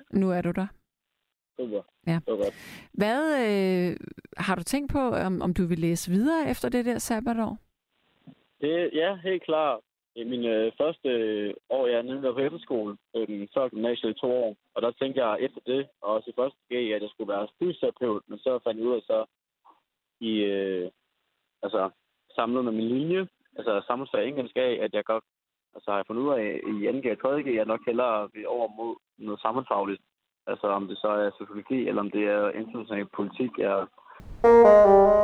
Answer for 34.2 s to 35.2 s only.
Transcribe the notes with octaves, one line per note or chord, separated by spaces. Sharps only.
A#3
G#3
G3
G#3